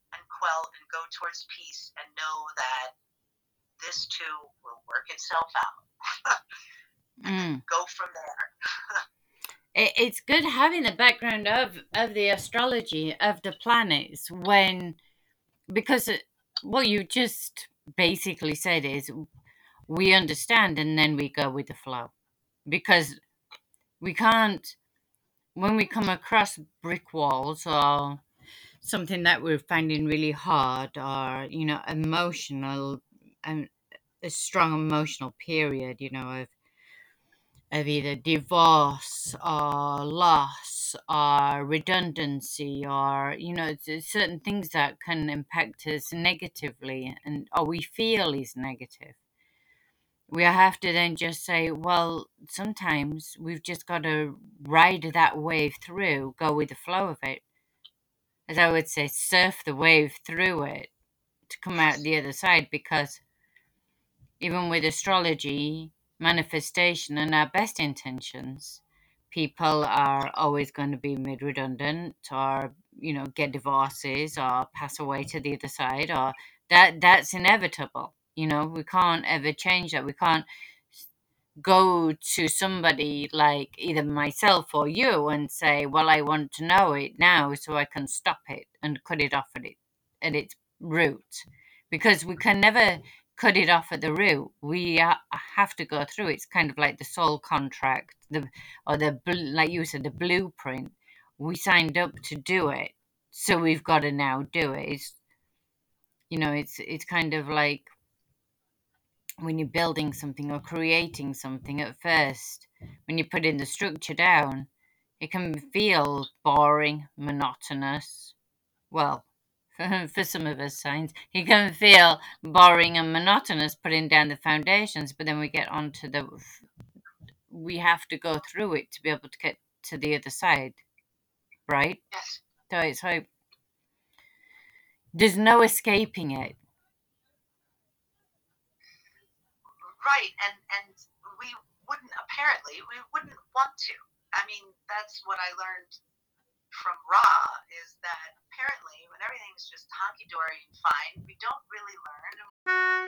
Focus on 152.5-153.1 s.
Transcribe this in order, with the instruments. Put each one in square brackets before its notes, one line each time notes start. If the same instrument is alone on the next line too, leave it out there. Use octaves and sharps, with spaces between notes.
[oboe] F#4